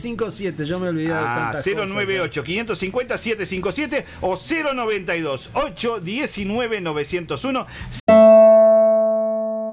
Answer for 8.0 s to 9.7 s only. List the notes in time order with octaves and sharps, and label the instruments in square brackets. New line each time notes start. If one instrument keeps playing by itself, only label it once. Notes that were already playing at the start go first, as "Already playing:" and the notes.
[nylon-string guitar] A3 E5